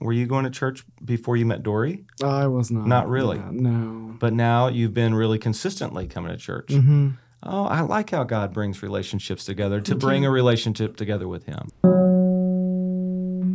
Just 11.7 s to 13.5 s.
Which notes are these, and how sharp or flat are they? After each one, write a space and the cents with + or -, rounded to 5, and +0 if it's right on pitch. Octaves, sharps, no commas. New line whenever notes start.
F#3 -10